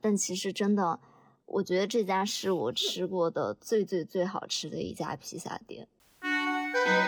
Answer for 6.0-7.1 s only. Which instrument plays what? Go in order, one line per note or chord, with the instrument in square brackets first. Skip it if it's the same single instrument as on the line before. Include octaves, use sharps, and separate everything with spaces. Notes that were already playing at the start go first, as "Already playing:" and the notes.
[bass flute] D4 [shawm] F#4
[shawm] F#5
[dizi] B4 [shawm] G5
[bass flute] F#3 [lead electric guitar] D#4 A#5 [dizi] B4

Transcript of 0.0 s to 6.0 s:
但其实真的，我觉得这家是我吃过的最最最好吃的一家披萨店。